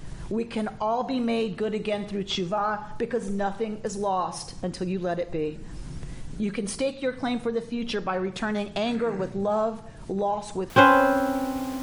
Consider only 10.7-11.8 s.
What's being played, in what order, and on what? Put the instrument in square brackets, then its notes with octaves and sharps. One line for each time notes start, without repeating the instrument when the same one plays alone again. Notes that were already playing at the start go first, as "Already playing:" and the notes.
[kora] C4 C#4 B4 C5